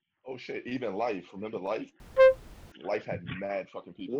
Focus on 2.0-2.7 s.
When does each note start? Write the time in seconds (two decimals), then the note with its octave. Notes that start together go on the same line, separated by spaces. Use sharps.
2.19 C5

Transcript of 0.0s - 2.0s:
Oh shit, even Life. Remember Life?